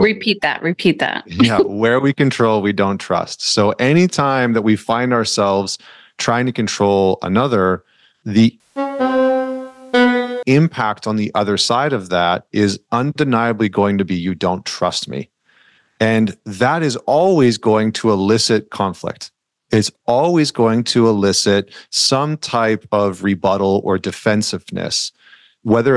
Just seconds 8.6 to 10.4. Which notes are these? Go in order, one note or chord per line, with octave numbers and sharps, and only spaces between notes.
C#4
C4
B3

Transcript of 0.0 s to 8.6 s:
repeat that, repeat that. yeah. Where we control, we don't trust. So anytime that we find ourselves trying to control another, the